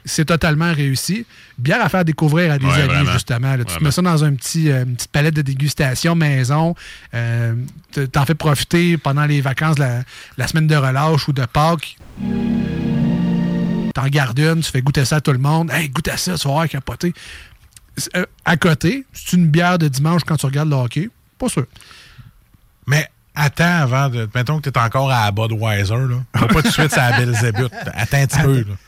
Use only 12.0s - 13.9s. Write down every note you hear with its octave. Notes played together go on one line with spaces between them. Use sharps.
E2 C3 E3 G3 A#3 G#5
D3 F3 A#3 D4 A#5
C3 F3 A3 A#5